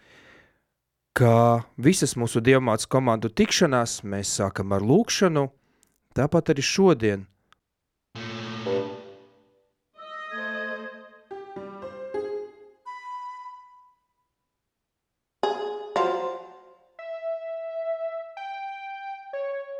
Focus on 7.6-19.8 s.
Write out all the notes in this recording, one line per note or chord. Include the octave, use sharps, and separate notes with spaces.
A#2 A3
G2
D#5 E6
A3 C5 G#6
G4
G3
C5
G#4
B5
G#4
F3 F#3 C5
E5
G5
C#5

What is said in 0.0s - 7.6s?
Kā visas mūsu dievmāts komandu tikšanās, mēs sākam ar lūkšanu, tāpat arī šodien